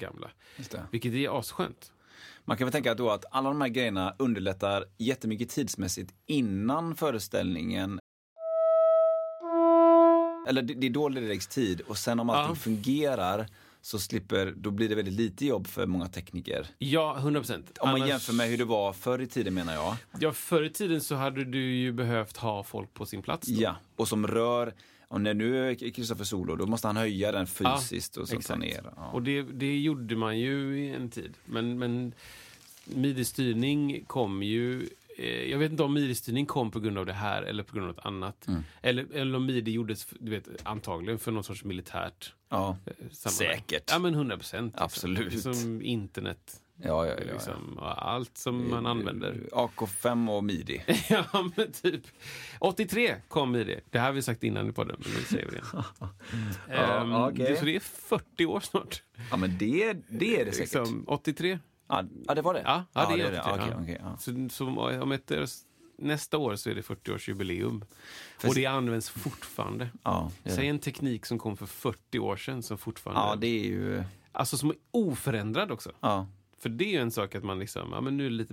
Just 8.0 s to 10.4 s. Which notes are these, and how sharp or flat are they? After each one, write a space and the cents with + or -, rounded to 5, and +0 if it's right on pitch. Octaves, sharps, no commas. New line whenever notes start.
E5 -25
E4 +20